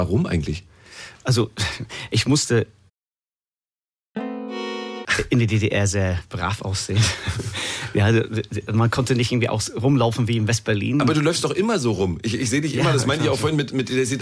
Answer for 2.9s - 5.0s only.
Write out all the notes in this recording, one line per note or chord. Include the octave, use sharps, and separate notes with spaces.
A3 B3 C4
F#4 A#4